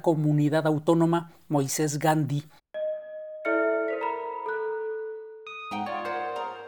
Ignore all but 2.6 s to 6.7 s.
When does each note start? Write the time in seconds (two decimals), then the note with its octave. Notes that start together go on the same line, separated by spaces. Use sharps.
2.74 D#5
3.45 E4 A4 D5 E5 F6 C#7
3.88 A#4 C5 B6
4.01 A#5 B5
4.46 A4 F#6
5.47 D#6
5.71 G#2 F#5 G5 A#5
5.86 F4 C#5 D5
6.05 A#4 C5 D5 F#5
6.36 G#4 A#4 A#5